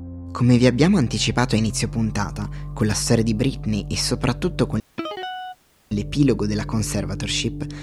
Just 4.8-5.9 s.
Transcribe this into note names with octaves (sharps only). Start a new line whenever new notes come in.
E4
D#5
G#4
F#4
F#5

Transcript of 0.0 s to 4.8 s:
Come vi abbiamo anticipato a inizio puntata, con la storia di Britney e soprattutto con